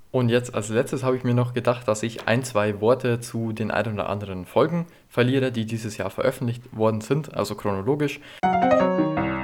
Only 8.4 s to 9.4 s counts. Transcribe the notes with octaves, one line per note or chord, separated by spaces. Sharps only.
F#3 F#5
F5
C4 F#5
D#5
F#3 C#5
D#3
C2